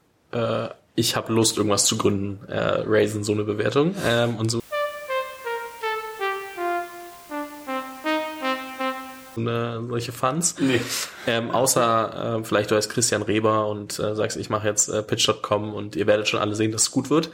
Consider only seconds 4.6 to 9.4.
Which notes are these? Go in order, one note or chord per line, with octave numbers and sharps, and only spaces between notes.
D5
C5
A#4
A4
G4
F4
D4
C4
D#4
C4
C4